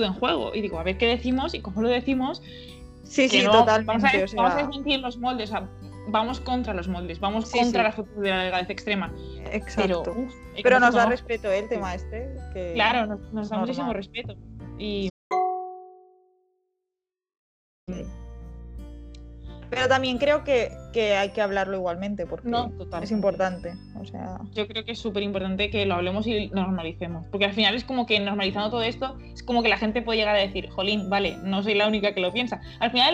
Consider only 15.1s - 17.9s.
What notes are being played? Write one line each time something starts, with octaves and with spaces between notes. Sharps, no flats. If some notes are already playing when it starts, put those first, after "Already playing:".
F#4 G#4 F#5 C#6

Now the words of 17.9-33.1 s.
Sí. Pero también creo que, que hay que hablarlo igualmente porque No, es importante. O sea, yo creo que es súper importante que lo hablemos y normalicemos. Porque al final es como que normalizando todo esto, es como que la gente puede llegar a decir, jolín, vale, no soy la única que lo piensa. Al final